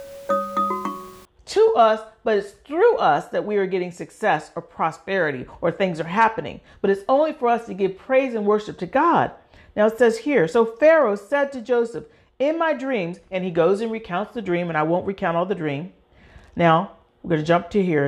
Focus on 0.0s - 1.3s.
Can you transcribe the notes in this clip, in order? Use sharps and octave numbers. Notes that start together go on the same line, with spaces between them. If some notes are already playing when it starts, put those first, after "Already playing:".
Already playing: C#5
C#5 D#6
D#6
F#4
C#6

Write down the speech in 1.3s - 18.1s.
to us, but it's through us that we are getting success or prosperity or things are happening. But it's only for us to give praise and worship to God. Now it says here, so Pharaoh said to Joseph, in my dreams, and he goes and recounts the dream, and I won't recount all the dream. Now, we're going to jump to here.